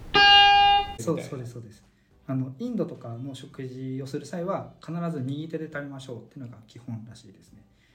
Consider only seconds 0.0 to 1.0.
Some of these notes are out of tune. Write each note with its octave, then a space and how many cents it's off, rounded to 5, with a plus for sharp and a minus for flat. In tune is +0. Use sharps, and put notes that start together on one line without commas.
G#4 -45